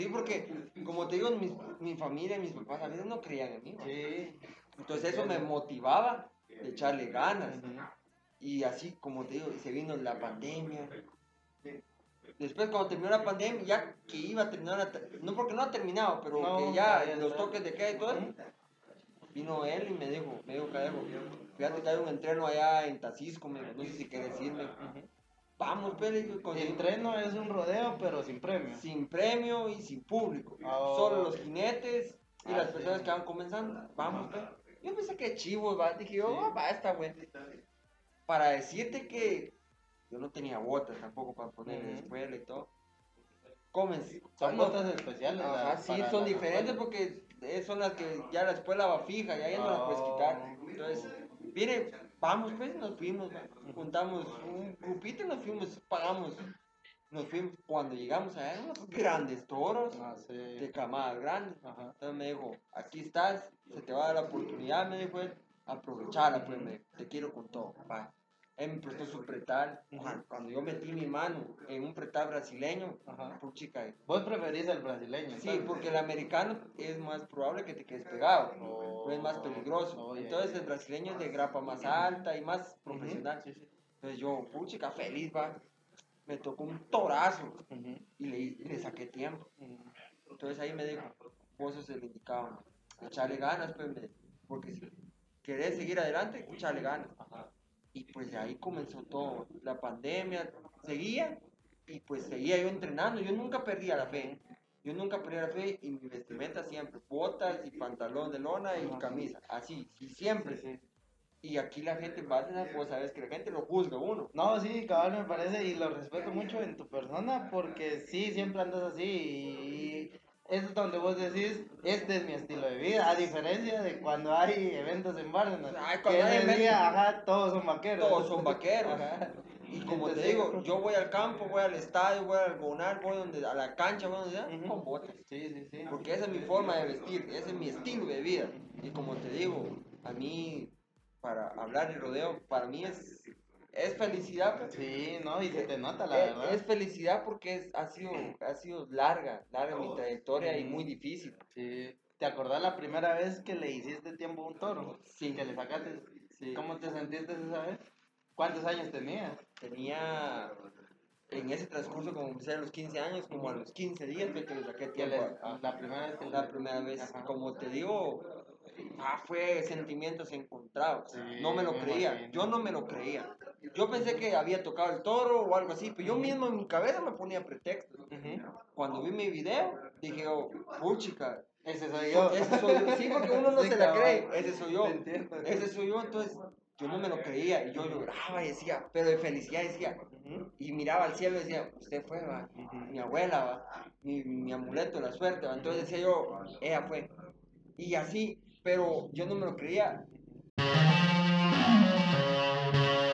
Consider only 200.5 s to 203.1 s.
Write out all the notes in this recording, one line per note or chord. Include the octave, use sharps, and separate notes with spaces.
C#3
D#3
F3
C#4
B3
A#3
G#3
F#3
F3
C#3
C#3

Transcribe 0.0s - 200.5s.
Sí, porque, como te digo, mis- mi familia y mis papás a veces no creían en mí. Sí. Entonces eso me motivaba de echarle ganas. Y así, como te digo, se vino la pandemia. Después, cuando terminó la pandemia, ya que iba a terminar, la no porque no ha terminado, pero No, que ya ya los toques de queda y todo vino él y me dijo, me dijo, Cadejo, fíjate que hay un entreno allá en Tacisco, me dijo, no sé si quieres irme. Vamos, pues, le digo, con- Entreno es un rodeo, pero sin premio. sin premio y sin público. Oh. Solo los jinetes y Ah, las sí. personas que van comenzando. Vamos, pues. Yo pensé que chivo, va. Dije yo, "Ah, va, bueno. Para decirte que yo no tenía botas tampoco para poner en la Ujú. escuela y todo. Comencé. Son botas especiales. Ajá, sí, son diferentes porque son las que ya la escuela va fija, ya, ya no las puedes quitar. Entonces, mire, vamos pues, nos fuimos, juntamos un grupito y nos fuimos, pagamos. Nos fuimos, cuando llegamos allá, unos grandes toros Ah, sí. de camadas grandes. Ajá. Entonces me dijo, aquí estás, se te va a dar la oportunidad, me dijo él, aprovechala, pues, me te quiero con todo, va. Él me prestó su pretal, cuando, cuando yo metí mi mano en un pretal brasileño, Ajá. puchica, Vos preferís el brasileño. Sí, entonces? porque el americano es más probable que te quedes pegado, Oh. es más peligroso. Oh, Entonces ya. el brasileño es de grapa más alta y más profesional. Sí, sí. Entonces yo, puchica, feliz, va. Me tocó un torazo Ujú, y le, y le saqué tiempo. ujú. Entonces ahí me dijo, vos sos el indicado, echarle ganas, pues, me- porque si querés seguir adelante, echarle ganas. Ajá. Y pues de ahí comenzó todo, la pandemia, seguía y pues seguía yo entrenando, yo nunca perdía la fe, yo nunca perdía la fe y mi vestimenta siempre, botas y pantalón de lona y camisa, así, y siempre. Sí, sí. Y aquí la gente va a vos sabes que la gente lo juzga uno. No, sí, cabal me parece y lo respeto mucho en tu persona porque sí, siempre andas así y es donde vos decís, este es mi estilo de vida, a diferencia de cuando hay eventos en Barcelona, Ay, que hay ese eventos- día, ajá, todos son vaqueros. Todos son vaqueros. Ajá. Y como te digo, yo voy al campo, voy al estadio, voy al gonar, voy donde, a la cancha, voy donde sea, con botas. Sí, sí, sí. Porque esa es mi forma de vestir, ese es mi estilo de vida. Y como te digo, a mí, para hablar de rodeo, para mí es, es felicidad. pues. Sí, no, y se te nota la es, verdad. es felicidad porque es, ha, sido, ha sido larga, larga mi trayectoria y muy difícil. Sí. ¿Te acordás la primera vez que le hiciste tiempo a un toro? Sí. Que le sacaste. Sí. ¿Cómo te sentiste esa vez? ¿Cuántos años tenías? Tenía en ese transcurso, como empecé a los 15 años, como a los 15 días fue que le saqué tiempo. le- a- la primera vez que la primera vez. Ajá. Como te digo, ah, fue sentimientos encontrados. Sí, no me lo creía. Yo no me lo creía. Yo pensé que había tocado el toro o algo así, pero yo mismo en mi cabeza me ponía pretextos. Ujú. Cuando vi mi video, dije, oh, puchica. Ese soy yo. Ese soy yo. Sí, porque uno no Sí, se la cree. Ese soy yo. Entiendo. Ese soy yo. Entonces, yo no me lo creía. Y yo lloraba y decía, pero de felicidad decía, y miraba al cielo y decía, usted fue, va, mi abuela, va, mi, mi amuleto la suerte, va. Entonces decía yo, ella fue. Y así, pero yo no me lo creía.